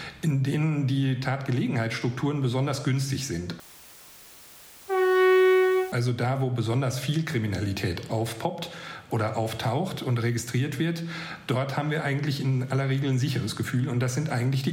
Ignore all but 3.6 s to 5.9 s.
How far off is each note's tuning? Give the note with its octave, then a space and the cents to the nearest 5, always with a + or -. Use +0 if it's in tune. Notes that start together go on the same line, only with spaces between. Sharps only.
F#4 +10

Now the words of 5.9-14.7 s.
Also da, wo besonders viel Kriminalität aufpoppt oder auftaucht und registriert wird, dort haben wir eigentlich in aller Regel ein sicheres Gefühl und das sind eigentlich die